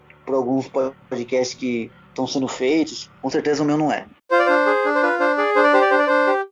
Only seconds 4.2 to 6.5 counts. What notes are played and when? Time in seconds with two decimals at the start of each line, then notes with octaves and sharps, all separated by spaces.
4.31 F4 C5
4.39 D5
4.46 D4 C5
4.66 G#4
4.85 D4
4.95 C5
5.03 F4 B4
5.20 D4 C5
5.37 G#4 D5
5.56 D4 C5
5.64 D5
5.73 G4 C5
5.81 D5
5.91 D4 C5
5.99 D5
6.07 D4 C5
6.27 G4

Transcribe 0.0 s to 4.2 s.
por alguns podcasts que estão sendo feitos, com certeza o meu não é.